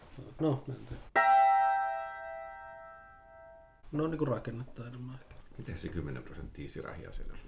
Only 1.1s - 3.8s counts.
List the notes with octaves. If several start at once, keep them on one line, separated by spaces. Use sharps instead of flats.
E5 G5 A#5